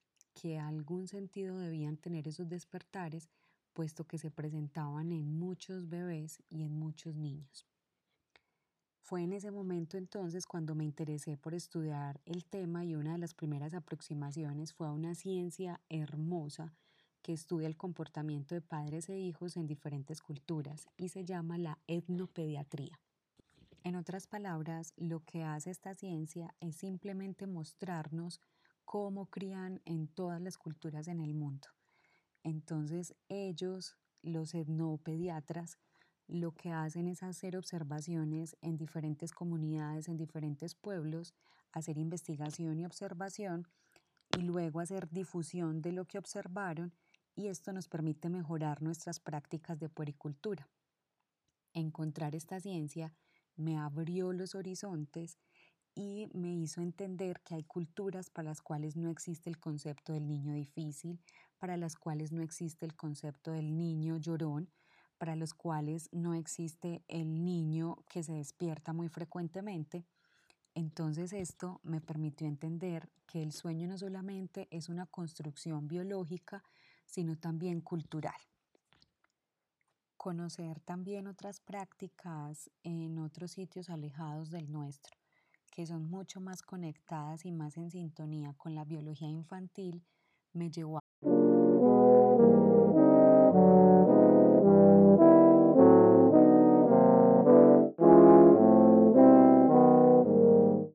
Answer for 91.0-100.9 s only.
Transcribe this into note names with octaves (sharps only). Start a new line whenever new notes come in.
C#3 F#3 A#3 D4 F4
B2 G#3 B3
G#2 E3 G3 A#3
D3 G3 C4 D#4
G2 D3 F#3
C3 F3 G#3 B3 D#4
G2 E3 G3
D#3 G3 B3 E4
A2 F#3 A3 C4
D3 F#3 B3 D#4
C3 D#3 F#3 A#3
D3 G3 B3 E4
E3 G#3 C#4 F4
A2 F3 A3 C4
B2 G3 C4 E4
D#3 F#3 B3
G#2 D#3 G3 A#3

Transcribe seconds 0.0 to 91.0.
que algún sentido debían tener esos despertares, puesto que se presentaban en muchos bebés y en muchos niños. Fue en ese momento entonces cuando me interesé por estudiar el tema y una de las primeras aproximaciones fue a una ciencia hermosa que estudia el comportamiento de padres e hijos en diferentes culturas y se llama la etnopediatría. En otras palabras, lo que hace esta ciencia es simplemente mostrarnos cómo crían en todas las culturas en el mundo. Entonces ellos, los etnopediatras, lo que hacen es hacer observaciones en diferentes comunidades, en diferentes pueblos, hacer investigación y observación y luego hacer difusión de lo que observaron y esto nos permite mejorar nuestras prácticas de puericultura. Encontrar esta ciencia me abrió los horizontes y me hizo entender que hay culturas para las cuales no existe el concepto del niño difícil, para las cuales no existe el concepto del niño llorón, para los cuales no existe el niño que se despierta muy frecuentemente. Entonces esto me permitió entender que el sueño no solamente es una construcción biológica, sino también cultural. Conocer también otras prácticas en otros sitios alejados del nuestro que son mucho más conectadas y más en sintonía con la biología infantil, me llevó